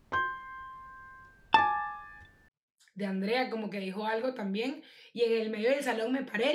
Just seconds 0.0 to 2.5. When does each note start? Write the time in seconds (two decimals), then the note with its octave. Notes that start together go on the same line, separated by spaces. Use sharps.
0.12 C6 G6
1.54 G#5 A5 D6 A6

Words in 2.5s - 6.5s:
de Andrea, como que dijo algo también, y en el medio del salón me paré,